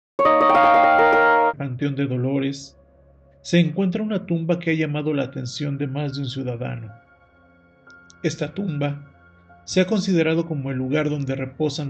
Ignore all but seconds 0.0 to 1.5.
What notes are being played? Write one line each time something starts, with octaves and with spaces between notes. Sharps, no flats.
C#5
A#3 D#4 D#5
D#5
G5
F5
G5
F5
D#5
A#4
A#4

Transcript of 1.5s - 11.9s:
Panteón de Dolores, se encuentra una tumba que ha llamado la atención de más de un ciudadano. Esta tumba se ha considerado como el lugar donde reposan